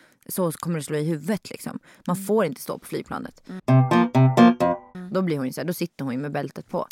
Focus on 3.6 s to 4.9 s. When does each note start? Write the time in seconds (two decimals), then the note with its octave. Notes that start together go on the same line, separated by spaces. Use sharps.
3.68 C3
3.91 F3 A#3
4.15 C3
4.37 F3 A#3
4.60 F2